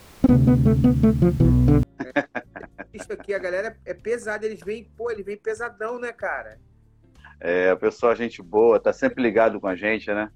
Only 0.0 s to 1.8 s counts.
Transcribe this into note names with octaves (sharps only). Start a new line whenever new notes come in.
C4
D2 C3 B3
B3
A3
B3
A3
F3
B1 B2 E3
D3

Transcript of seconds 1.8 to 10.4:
É. Isso aqui, a galera é pesada, eles vêm, pô, eles vêm pesadão, né, cara? É, o pessoal, gente boa, tá sempre ligado com a gente, né?